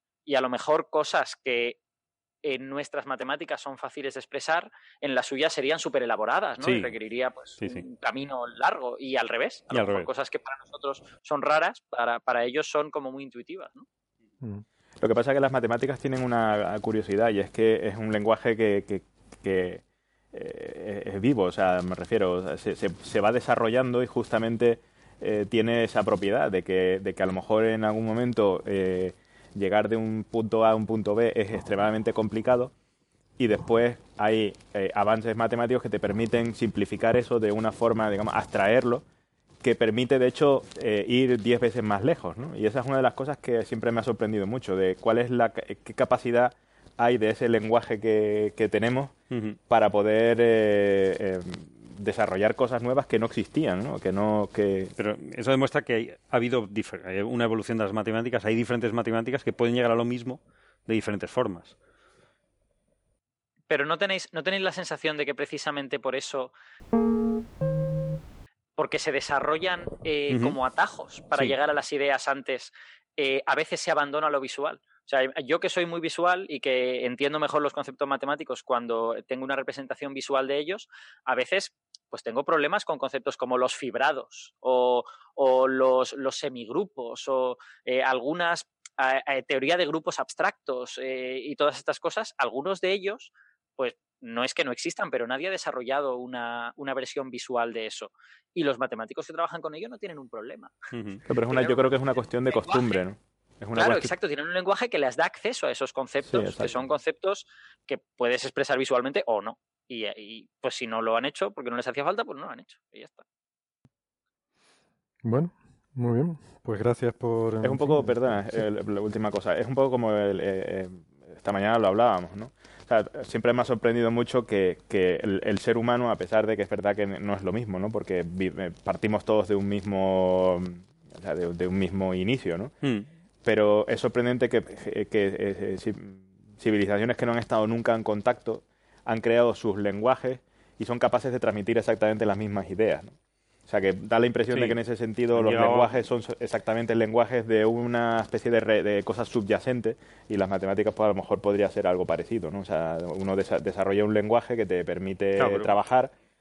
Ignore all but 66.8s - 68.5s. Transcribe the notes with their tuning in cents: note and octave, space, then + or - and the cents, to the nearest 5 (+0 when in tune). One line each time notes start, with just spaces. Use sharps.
A#3 -20 G#4 +30
D#3 +0 C5 +30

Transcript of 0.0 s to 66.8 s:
Y a lo mejor cosas que en nuestras matemáticas son fáciles de expresar, en las suyas serían súper elaboradas, ¿no? Sí. Y requeriría pues Sí, sí. un camino largo y al revés. A Y lo al mejor revés. cosas que para nosotros son raras, para, para ellos son como muy intuitivas, ¿no? Mm. Lo que pasa es que las matemáticas tienen una curiosidad y es que es un lenguaje que, que- que, eh, es vivo, o sea, me refiero, o sea, se, se- se va desarrollando y justamente eh, tiene esa propiedad de que, de que a lo mejor en algún momento eh, llegar de un punto A a un punto B es extremadamente complicado y después hay eh, avances matemáticos que te permiten simplificar eso de una forma, digamos, abstraerlo que permite, de hecho, eh, ir 10 veces más lejos, ¿no? Y esa es una de las cosas que siempre me ha sorprendido mucho, de cuál es la qué capacidad hay de ese lenguaje que, que tenemos para poder eh, eh, desarrollar cosas nuevas que no existían, ¿no? Que no, que... Pero eso demuestra que hay- ha habido una evolución de las matemáticas. Hay diferentes matemáticas que pueden llegar a lo mismo de diferentes formas. Pero no tenéis, no tenéis la sensación de que precisamente por eso,